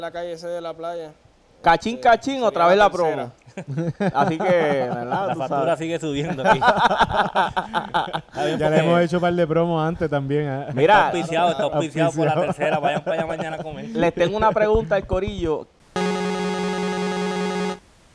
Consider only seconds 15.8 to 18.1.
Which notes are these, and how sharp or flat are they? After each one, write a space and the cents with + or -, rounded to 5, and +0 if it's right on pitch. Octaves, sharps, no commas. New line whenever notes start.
F#3 -10 G#4 +0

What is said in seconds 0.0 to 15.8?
la calle C de la playa. Cachín, Eh, cachín, sería otra vez la la promo. Así que, ¿verdad? La factura sabes. sigue subiendo aquí. Está Ya le hemos hecho un par de promos antes también. Está Mira, auspiciado, está auspiciado por la tercera. Vayan para allá mañana a comer. les tengo una pregunta al corillo.